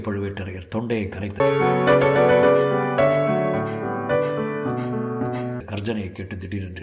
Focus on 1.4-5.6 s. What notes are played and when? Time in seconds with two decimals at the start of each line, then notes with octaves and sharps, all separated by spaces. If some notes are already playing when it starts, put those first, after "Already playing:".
Already playing: C#3 A4 C#5
1.60 F#3 B3
1.87 C#3 B4 D5
2.01 A4 C#5
2.15 F#3 B4 D5
2.18 B3
2.29 B4 D5
2.42 C#3 B4 D5
2.71 G3 B3
2.98 D3 C#5 E5
3.26 F#3 A3
3.53 A2
3.82 G3 B3
4.09 D3 B4 D5
4.37 A3
4.65 B2
4.93 A3
5.21 B2